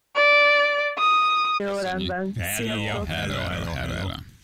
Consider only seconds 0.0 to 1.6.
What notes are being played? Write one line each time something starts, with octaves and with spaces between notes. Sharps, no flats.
D5
D#6